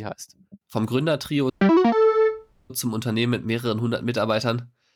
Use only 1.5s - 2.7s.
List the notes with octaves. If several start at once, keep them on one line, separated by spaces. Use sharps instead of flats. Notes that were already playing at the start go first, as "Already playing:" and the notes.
G3
E4
F#4
A#3
A4